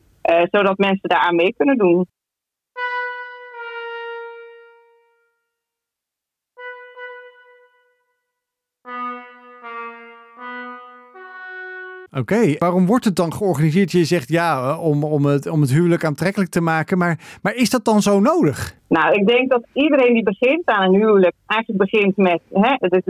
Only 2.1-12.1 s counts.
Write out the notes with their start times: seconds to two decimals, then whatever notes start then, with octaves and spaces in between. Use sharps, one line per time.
2.77 B4
3.53 A#4
6.58 B4
6.96 B4
8.86 B3
9.63 A#3
10.39 B3
11.15 F#4